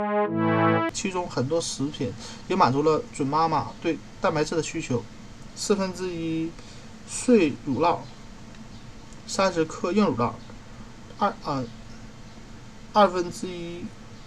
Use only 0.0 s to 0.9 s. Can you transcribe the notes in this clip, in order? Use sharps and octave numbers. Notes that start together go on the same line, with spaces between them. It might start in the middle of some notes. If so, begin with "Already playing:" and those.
Already playing: G#3
A2 E3 A3 E4